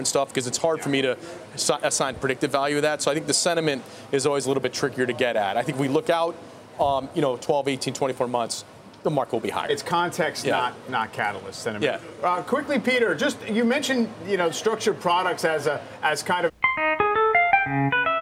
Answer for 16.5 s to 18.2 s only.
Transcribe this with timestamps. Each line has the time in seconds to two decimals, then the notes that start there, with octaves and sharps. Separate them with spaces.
16.64 C6
16.77 D#4
17.00 G#4
17.16 A4
17.35 F5
17.53 G5
17.66 C#3
17.92 B4
18.06 E5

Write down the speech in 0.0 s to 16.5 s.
and stuff because it's hard for me to assign predictive value of that. So I think the sentiment is always a little bit trickier to get at. I think we look out um, you know, 12, 18, 24 months, the market will be higher. It's context, yeah. not not catalyst sentiment. Yeah. Uh, quickly, Peter, just you mentioned you know structured products as a as kind of